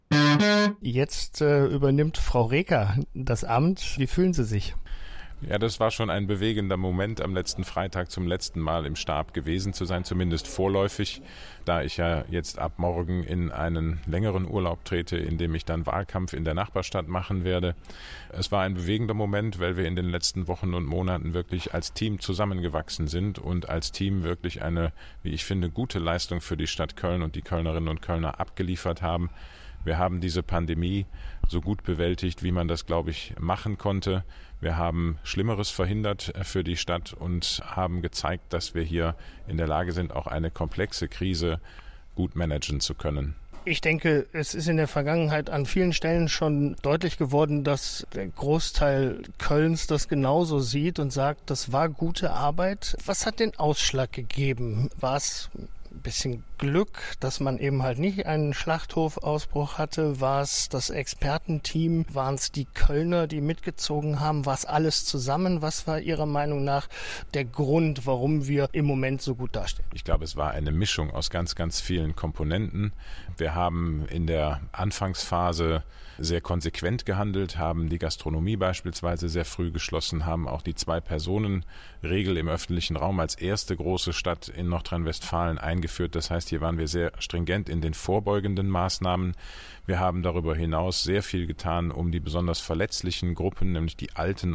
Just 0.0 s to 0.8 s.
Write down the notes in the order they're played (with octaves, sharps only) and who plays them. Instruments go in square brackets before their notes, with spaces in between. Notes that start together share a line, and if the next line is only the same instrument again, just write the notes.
[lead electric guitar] D3
G#3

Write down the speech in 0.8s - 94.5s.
Jetzt äh, übernimmt Frau Reker das Amt. Wie fühlen Sie sich? Ja, das war schon ein bewegender Moment am letzten Freitag zum letzten Mal im Stab gewesen zu sein, zumindest vorläufig, da ich ja jetzt ab morgen in einen längeren Urlaub trete, in dem ich dann Wahlkampf in der Nachbarstadt machen werde. Es war ein bewegender Moment, weil wir in den letzten Wochen und Monaten wirklich als Team zusammengewachsen sind und als Team wirklich eine, wie ich finde, gute Leistung für die Stadt Köln und die Kölnerinnen und Kölner abgeliefert haben. Wir haben diese Pandemie so gut bewältigt, wie man das, glaube ich, machen konnte. Wir haben Schlimmeres verhindert äh, für die Stadt und haben gezeigt, dass wir hier in der Lage sind, auch eine komplexe Krise gut managen zu können. Ich denke, es ist in der Vergangenheit an vielen Stellen schon deutlich geworden, dass der Großteil Kölns das genauso sieht und sagt, das war gute Arbeit. Was hat den Ausschlag gegeben? War es bisschen Glück, dass man eben halt nicht einen Schlachthofausbruch hatte. War es das Expertenteam? Waren es die Kölner, die mitgezogen haben? War es alles zusammen? Was war Ihrer Meinung nach der Grund, warum wir im Moment so gut dastehen? Ich glaube, es war eine Mischung aus ganz, ganz vielen Komponenten. Wir haben in der Anfangsphase sehr konsequent gehandelt, haben die Gastronomie beispielsweise sehr früh geschlossen, haben auch die Zwei-Personen-Regel im öffentlichen Raum als erste große Stadt in Nordrhein-Westfalen eingeführt. Das heißt, hier waren wir sehr stringent in den vorbeugenden Maßnahmen. Wir haben darüber hinaus sehr viel getan, um die besonders verletzlichen Gruppen, nämlich die Alten